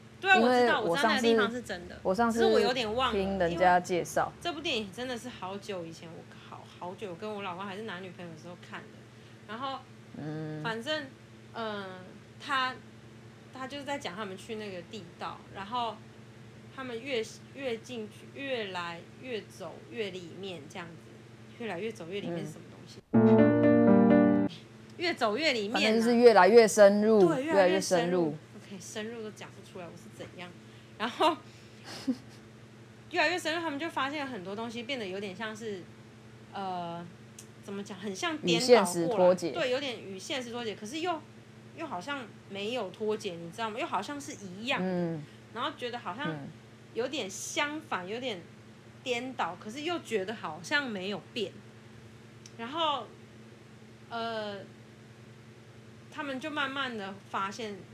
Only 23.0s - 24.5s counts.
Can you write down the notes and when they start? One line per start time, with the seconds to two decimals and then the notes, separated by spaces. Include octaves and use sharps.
23.14 A#2 A3
23.38 D4
23.50 A#3
23.63 D4
23.87 G3
24.10 D4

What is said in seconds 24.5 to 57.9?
嗯、越走越里面、啊，就是越来越深入，对，越来越深入。OK，深入都讲不出来我是怎样。然后越来越深入，他们就发现很多东西变得有点像是，呃，怎么讲？很像颠倒过来，对，有点与现实脱节，可是又又好像没有脱节，你知道吗？又好像是一样的，嗯、然后觉得好像。嗯有点相反，有点颠倒，可是又觉得好像没有变。然后，呃，他们就慢慢的发现，